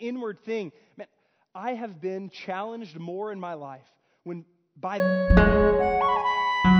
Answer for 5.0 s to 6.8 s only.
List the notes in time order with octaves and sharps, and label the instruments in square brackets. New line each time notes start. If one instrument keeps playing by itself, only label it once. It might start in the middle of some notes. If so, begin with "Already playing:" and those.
Already playing: [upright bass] F#3 [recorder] C#5
[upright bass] F#3
G#3
[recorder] F#5
C#6
B5
G#5
B5
[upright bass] F#3